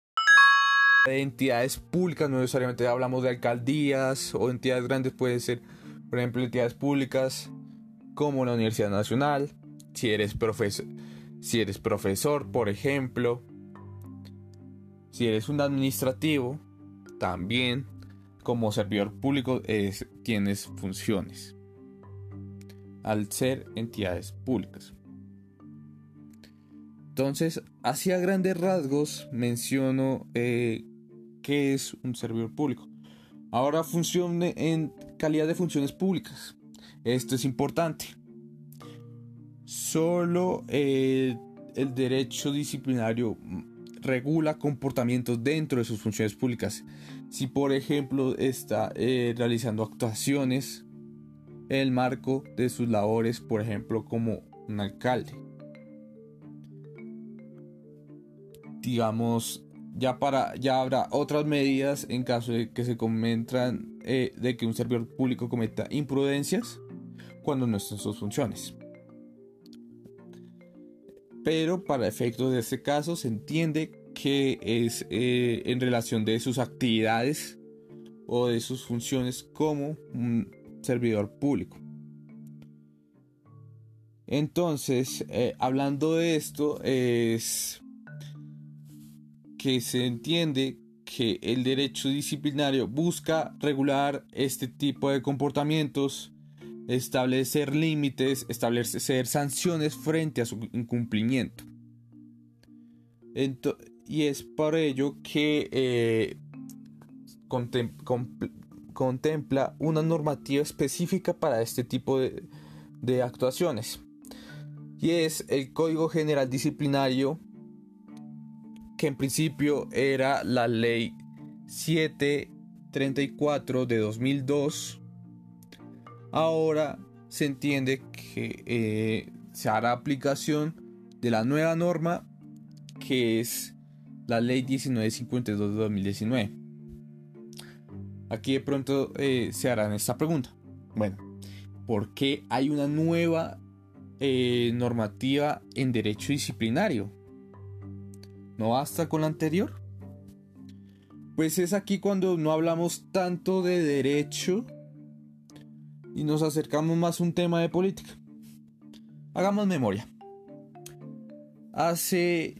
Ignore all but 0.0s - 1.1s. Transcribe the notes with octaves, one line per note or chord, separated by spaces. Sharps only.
E6
G#6
C#6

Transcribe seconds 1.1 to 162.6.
de entidades públicas, no necesariamente hablamos de alcaldías o entidades grandes, puede ser, por ejemplo, entidades públicas como la Universidad Nacional, si eres si eres profesor, por ejemplo, si eres un administrativo, también como servidor público es, tienes funciones al ser entidades públicas. Entonces, hacia grandes rasgos menciono eh, qué es un servidor público. Ahora funcione en calidad de funciones públicas. Esto es importante. Solo el derecho disciplinario regula comportamientos dentro de sus funciones públicas. Si por ejemplo está eh, realizando actuaciones en el marco de sus labores, por ejemplo como un alcalde. Digamos, ya para ya habrá otras medidas en caso de que se cometan eh, de que un servidor público cometa imprudencias cuando no estén sus funciones pero para efectos de este caso se entiende que es eh, en relación de sus actividades o de sus funciones como un servidor público. Entonces, eh, hablando de esto, es que se entiende que el derecho disciplinario busca regular este tipo de comportamientos establecer límites, establecer sanciones frente a su incumplimiento. y es por ello que eh, contempla una normativa específica para este tipo de, de actuaciones. Y es el Código General Disciplinario, que en principio era la ley 734 de 2002 Ahora se entiende que eh, se hará aplicación de la nueva norma que es la ley 1952 de 2019. Aquí de pronto eh, se harán esta pregunta. Bueno, ¿por qué hay una nueva eh, normativa en derecho disciplinario. ¿No basta con la anterior? Pues es aquí cuando no hablamos tanto de derecho y nos acercamos más a un tema de política. Hagamos memoria. Hace